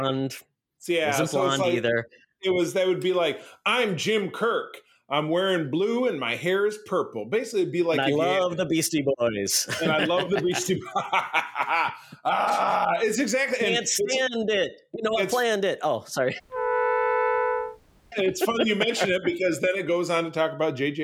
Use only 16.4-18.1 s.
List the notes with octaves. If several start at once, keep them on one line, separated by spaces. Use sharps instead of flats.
A4 B4